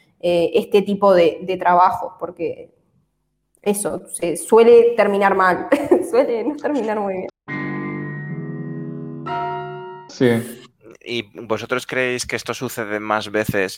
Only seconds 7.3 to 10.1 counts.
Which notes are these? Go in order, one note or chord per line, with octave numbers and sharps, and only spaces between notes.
G1 D3 F#3 G#3
E2 E3 F3
F#4 F5 A#5 E6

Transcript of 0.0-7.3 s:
eh, este tipo de, de trabajo, porque eso se suele terminar mal, suele no terminar muy bien.